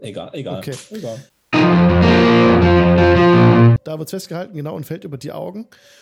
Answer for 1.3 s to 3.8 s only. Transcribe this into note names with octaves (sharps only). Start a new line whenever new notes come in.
F3 D#4
F2
F2
A#3
F3
F3
F2
F3
F2
F3
F3
A#2
A#2